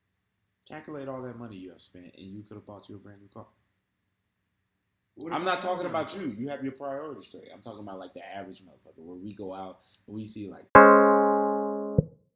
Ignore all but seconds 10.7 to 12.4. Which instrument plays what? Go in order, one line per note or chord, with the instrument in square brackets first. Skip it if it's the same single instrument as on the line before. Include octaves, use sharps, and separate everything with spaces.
[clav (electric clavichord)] G#3 C#4 C5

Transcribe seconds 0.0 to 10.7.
Calculate all that money you have spent and you could have bought you a brand new car. I'm not talking about you. You have your priorities straight. I'm talking about like the average motherfucker where we go out and we see like,